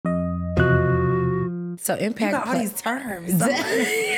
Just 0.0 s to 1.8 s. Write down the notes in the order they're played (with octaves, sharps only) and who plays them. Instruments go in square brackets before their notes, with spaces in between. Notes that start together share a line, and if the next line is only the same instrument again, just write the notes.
[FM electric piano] F2 D#5
[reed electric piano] E2 C3 F#6 [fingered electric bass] F3 [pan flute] F#4